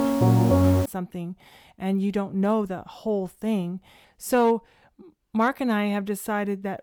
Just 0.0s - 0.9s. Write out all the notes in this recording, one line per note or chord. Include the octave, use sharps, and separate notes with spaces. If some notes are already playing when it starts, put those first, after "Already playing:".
Already playing: A#3 C#4
A#2 F#3
F#2 C#4